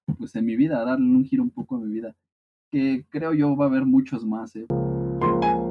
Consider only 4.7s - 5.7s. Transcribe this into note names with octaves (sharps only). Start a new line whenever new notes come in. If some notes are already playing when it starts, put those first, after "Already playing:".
Already playing: C#2 C#3 F3 A#3
C#2 C#3 F3 A#3 C6
G#5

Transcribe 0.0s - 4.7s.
pues en mi vida, a darle un giro un poco a mi vida. Que creo yo va a haber muchos más, ¿eh?